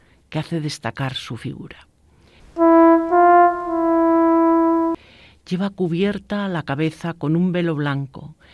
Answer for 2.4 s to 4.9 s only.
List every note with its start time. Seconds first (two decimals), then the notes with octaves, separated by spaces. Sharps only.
2.59 E4
3.11 F4
3.64 E4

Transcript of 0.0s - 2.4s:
que hace destacar su figura.